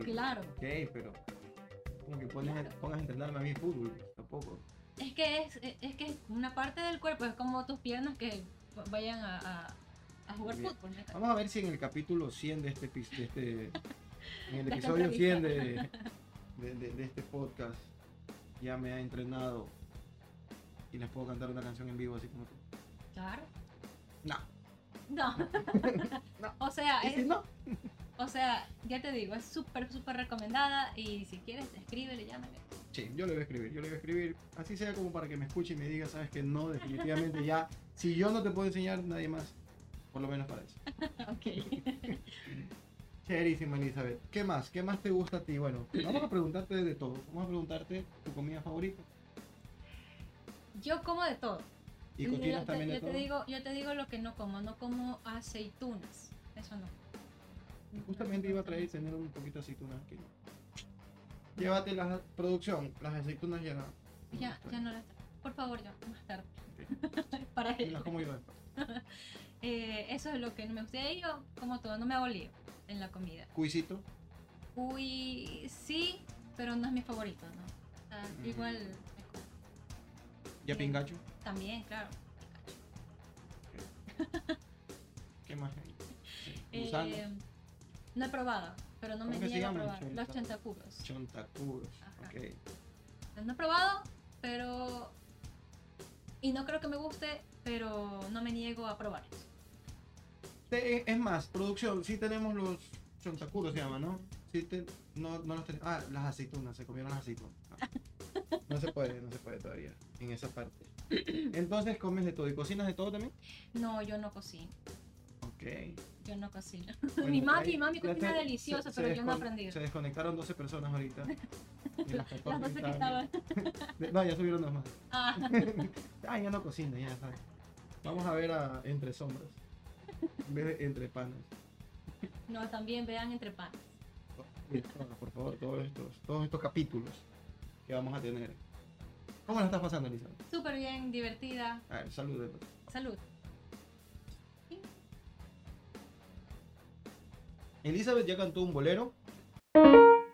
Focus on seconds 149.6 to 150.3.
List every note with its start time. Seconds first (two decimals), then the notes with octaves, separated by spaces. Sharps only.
149.75 D#4
149.84 C#4
149.93 A#4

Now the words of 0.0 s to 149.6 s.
Claro. Ok, pero... Como que pones, pongas a entrenarme a mí fútbol, tampoco. Es que es, es que es una parte del cuerpo, es como tus piernas que vayan a, a- a jugar fútbol. ¿no? Vamos a ver si en el capítulo 100 de este, de este en el episodio 100 de, de, de- de este podcast ya me ha entrenado y les puedo cantar una canción en vivo así como tú. Claro. No. No. No. O sea, ¿Y si es- no? O sea, ya te digo, es súper, súper recomendada y si quieres, escríbele, llámame. Sí, yo le voy a escribir, yo le voy a escribir, así sea como para que me escuche y me diga, sabes que no, definitivamente ya, si yo no te puedo enseñar, nadie más, por lo menos para eso. Ok. Chérísima Elizabeth. ¿Qué más? ¿Qué más te gusta a ti? Bueno, vamos a preguntarte de todo. Vamos a preguntarte tu comida favorita. Yo como de todo. Y cocinas también de yo todo. te digo, yo te digo lo que no como, no como aceitunas. Eso no. Justamente iba a traer tener un poquito de aceitunas aquí. Llévate la producción, las aceitunas ya. Ya, ya no las Por favor, ya, más tarde. Para las como yo después. Eh, eso es lo que no me gusta. Y yo, como todo, no me hago lío en la comida. Cuisito. Uy, sí, pero no es mi favorito, ¿no? O sea, Mm. igual me como. Ya Bien. pingacho. También, claro. ¿Qué más hay? Eh. No he probado, pero no me ¿Cómo que se niego a probar. Los chantacuros. Chontacuros. Ajá. Ok. No he probado, pero... Y no creo que me guste, pero no me niego a probar. Te- Es más, producción, sí tenemos los chontacuros, se llama, ¿no? Sí te- no, no los tenemos. Ah, las aceitunas, se comieron las aceitunas. No. No se puede, no se puede todavía, en esa parte. Entonces comes de todo. ¿Y cocinas de todo también? No, yo no cocino. Yo no cocino. Bueno, mi mami, mi mami cocina se- delicioso, se- se pero yo no aprendido. Se desconectaron 12 personas ahorita. Las 14 Las 12 que estaban- No, ya subieron dos más. Ah, Ah, ya no cocina, ya sabes. Vamos a ver a Entre Sombras. En vez de Entre Panas. no, también vean entre panes. Mira, por favor, todos estos, todos estos capítulos. que vamos a tener. ¿Cómo la estás pasando, Elizabeth? Súper bien, divertida. A ver, saludos. Salud. Elizabeth ya cantó un bolero,